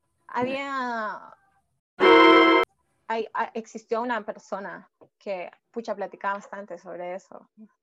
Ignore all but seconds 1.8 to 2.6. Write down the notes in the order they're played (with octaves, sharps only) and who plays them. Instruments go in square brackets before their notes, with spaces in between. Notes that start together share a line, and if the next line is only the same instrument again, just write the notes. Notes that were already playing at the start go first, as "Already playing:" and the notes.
[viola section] E4 F#4 A#4 C5 C6